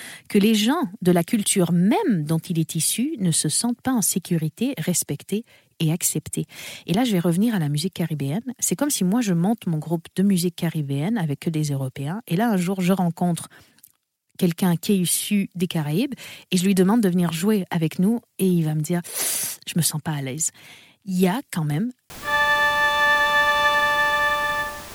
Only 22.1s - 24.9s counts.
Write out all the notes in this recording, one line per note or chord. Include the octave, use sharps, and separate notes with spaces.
D5 A5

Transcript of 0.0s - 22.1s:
que les gens de la culture même dont il est issu ne se sentent pas en sécurité, respectés et acceptés. Et là, je vais revenir à la musique caribéenne. C'est comme si moi, je monte mon groupe de musique caribéenne avec que des Européens. Et là, un jour, je rencontre quelqu'un qui est issu des Caraïbes et je lui demande de venir jouer avec nous et il va me dire je me sens pas à l'aise. Il y a quand même